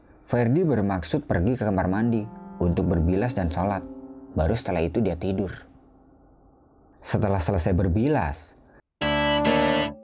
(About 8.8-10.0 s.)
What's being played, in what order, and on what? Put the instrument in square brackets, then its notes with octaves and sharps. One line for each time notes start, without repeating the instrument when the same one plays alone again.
[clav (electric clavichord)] D2 [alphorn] D4 [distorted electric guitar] E4
[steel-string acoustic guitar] D#2 [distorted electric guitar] A3 E4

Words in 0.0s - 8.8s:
Ferdi bermaksud pergi ke kamar mandi untuk berbilas dan sholat. Baru setelah itu dia tidur. Setelah selesai berbilas,